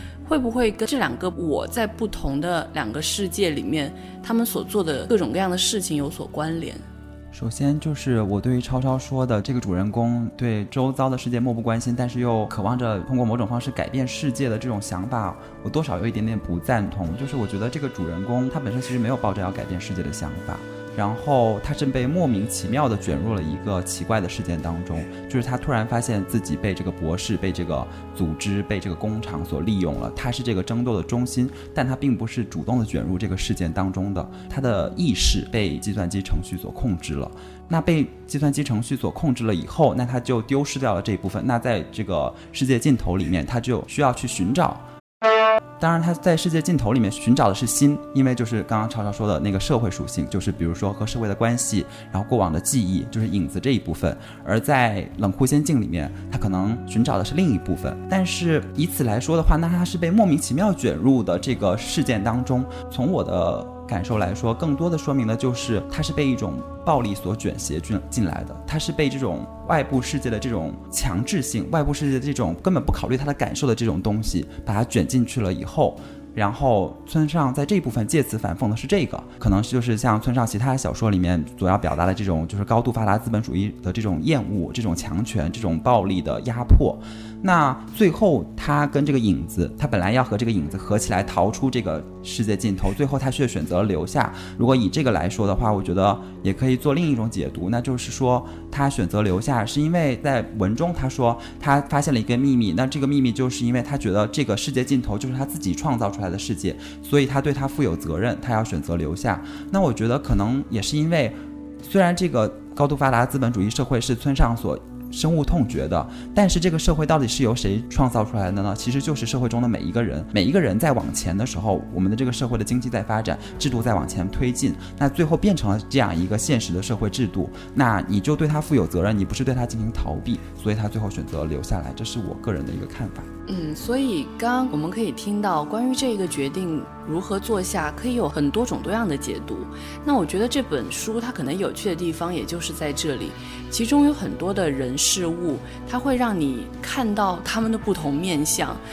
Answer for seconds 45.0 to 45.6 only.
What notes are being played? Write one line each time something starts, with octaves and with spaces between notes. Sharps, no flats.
A3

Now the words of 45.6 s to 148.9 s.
当然，他在世界尽头里面寻找的是心，因为就是刚刚超超说的那个社会属性，就是比如说和社会的关系，然后过往的记忆，就是影子这一部分。而在冷酷仙境里面，他可能寻找的是另一部分。但是以此来说的话，那他是被莫名其妙卷入的这个事件当中。从我的感受来说，更多的说明的就是他是被一种暴力所卷挟进进来的，他是被这种外部世界的这种强制性、外部世界的这种根本不考虑他的感受的这种东西，把他卷进去了以后。然后村上在这一部分借此反讽的是这个，可能就是像村上其他小说里面所要表达的这种，就是高度发达资本主义的这种厌恶、这种强权、这种暴力的压迫。那最后他跟这个影子，他本来要和这个影子合起来逃出这个世界尽头，最后他却选择了留下。如果以这个来说的话，我觉得也可以做另一种解读，那就是说他选择留下是因为在文中他说他发现了一个秘密，那这个秘密就是因为他觉得这个世界尽头就是他自己创造出来的世界，所以他对他负有责任，他要选择留下。那我觉得可能也是因为，虽然这个高度发达资本主义社会是村上所。深恶痛绝的，但是这个社会到底是由谁创造出来的呢？其实就是社会中的每一个人，每一个人在往前的时候，我们的这个社会的经济在发展，制度在往前推进，那最后变成了这样一个现实的社会制度，那你就对他负有责任，你不是对他进行逃避，所以他最后选择留下来，这是我个人的一个看法。嗯，所以刚刚我们可以听到关于这个决定如何做下，可以有很多种多样的解读。那我觉得这本书它可能有趣的地方，也就是在这里，其中有很多的人事物，它会让你看到他们的不同面相，